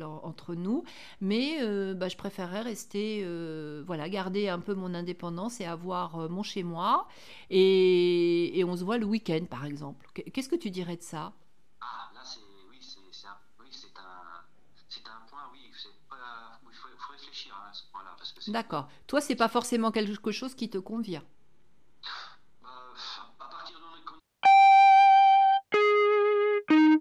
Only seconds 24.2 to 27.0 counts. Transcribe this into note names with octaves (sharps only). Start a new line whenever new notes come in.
G5
G#4
D#4